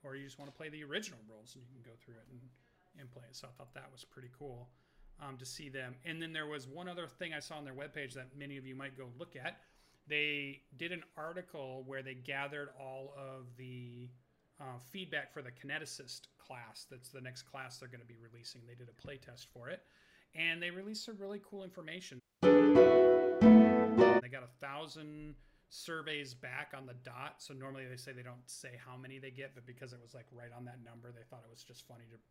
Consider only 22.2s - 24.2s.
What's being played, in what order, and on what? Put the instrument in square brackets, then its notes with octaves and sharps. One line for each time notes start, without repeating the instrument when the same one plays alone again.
[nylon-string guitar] D4 G#4 A4 B4
E4 F#4 B4 E5
A3 B3 E4
F4 F#4 A#4 B4 D5 D#5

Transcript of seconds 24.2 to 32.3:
They got a thousand surveys back on the dot. So normally they say they don't say how many they get, but because it was like right on that number, they thought it was just funny to.